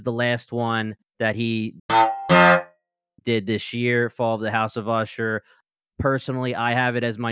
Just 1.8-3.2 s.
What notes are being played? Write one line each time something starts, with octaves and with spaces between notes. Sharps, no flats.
A2
F2 F3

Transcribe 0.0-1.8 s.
the last one that he